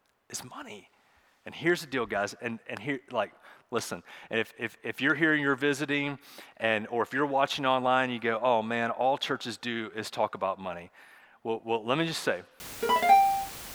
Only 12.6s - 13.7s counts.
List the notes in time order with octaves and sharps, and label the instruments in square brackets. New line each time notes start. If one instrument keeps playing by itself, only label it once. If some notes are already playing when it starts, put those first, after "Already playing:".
[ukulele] A#4
B5
E5
F5
G5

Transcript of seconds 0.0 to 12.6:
is money. And here's the deal, guys, and, and here, like, Listen, and if, if, if you're here and you're visiting, and, or if you're watching online, you go, oh man, all churches do is talk about money. Well, well, let me just say,